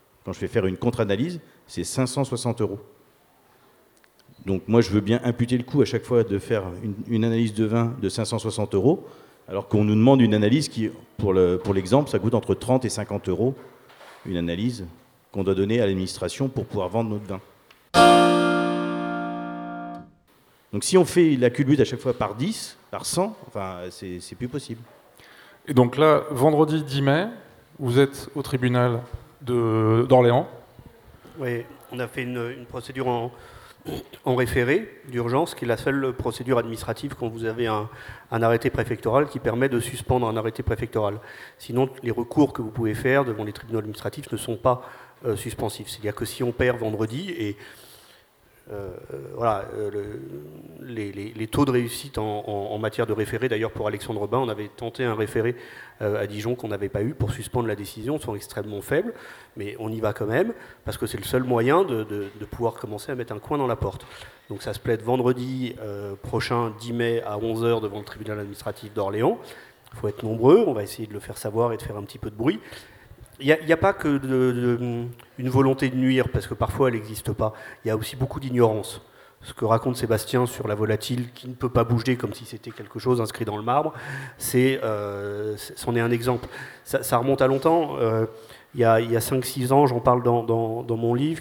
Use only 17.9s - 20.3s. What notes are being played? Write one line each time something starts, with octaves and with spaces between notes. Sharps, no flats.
F3 A#3 D4 F4